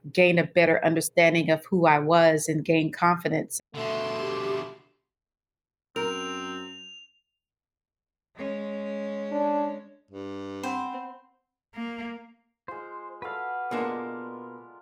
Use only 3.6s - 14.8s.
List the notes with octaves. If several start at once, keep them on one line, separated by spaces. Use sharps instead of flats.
B2 D3 A3 E5 C6
G4
F#2 C4 A#4 F7
G#3 C#4
D4
G2
C4 C5 F#5 G5 B5
A#3
G#3 F4 C5
F#4 A4 B4 D5 F5
B2 G#3 A#3 D4 F4 A#4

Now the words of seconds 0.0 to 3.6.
gained a better understanding of who i was and gained confidence